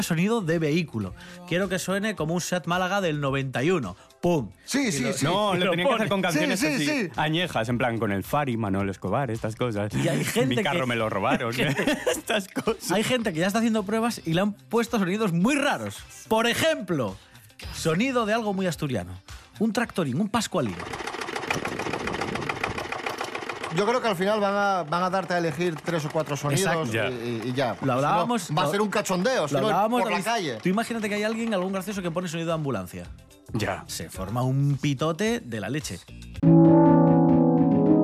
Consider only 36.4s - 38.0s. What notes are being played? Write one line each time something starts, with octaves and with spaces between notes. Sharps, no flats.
E3 C#4
D4
B3 C#4
C4
B3 C4
C#4
G#3
D#4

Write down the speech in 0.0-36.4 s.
sonido de vehículo. Quiero que suene como un Seat Málaga del 91. ¡Pum! Sí, sí, lo- sí. No, lo lo tenían que hacer con canciones Sí, sí, así, sí. añejas, en plan con el Fari, Manuel Escobar, estas cosas. Y hay gente Mi carro que- me lo robaron. estas cosas. Hay gente que ya está haciendo pruebas y le han puesto sonidos muy raros. Por ejemplo, sonido de algo muy asturiano. Un tractorín, un pascualín. Yo creo que al final van a, van a darte a elegir tres o cuatro sonidos Exacto. y, y- y ya. si no, hablábamos. va a ser un cachondeo, si Lo hablábamos, por la calle. Tú imagínate que hay alguien, algún gracioso, que pone sonido de ambulancia. Ya. Se forma un pitote de la leche.